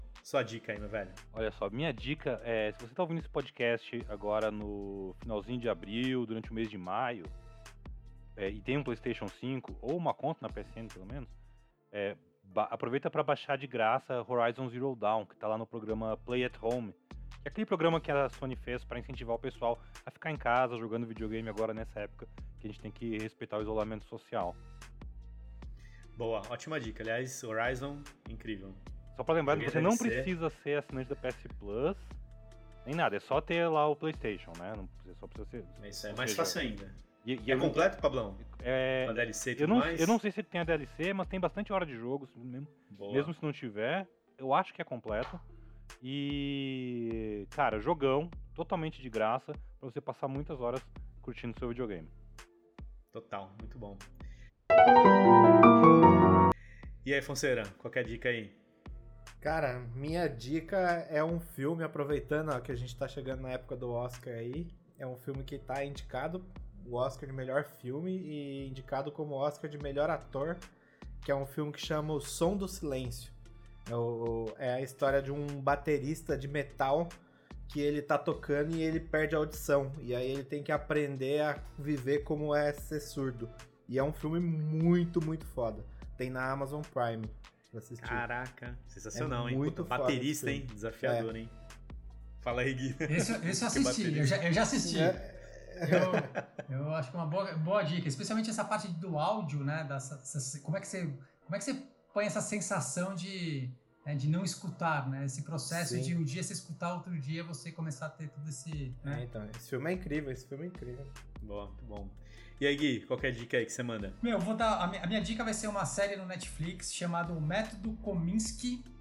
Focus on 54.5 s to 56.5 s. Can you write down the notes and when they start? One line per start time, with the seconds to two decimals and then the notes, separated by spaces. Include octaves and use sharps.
54.70 E5
54.78 F#5
54.86 B3 G5
54.96 A#5
55.04 G3 B5
55.25 A#2
55.44 E4
55.63 A#3 D6
55.82 E3 C#6
56.02 F#2 A#5
56.22 F#2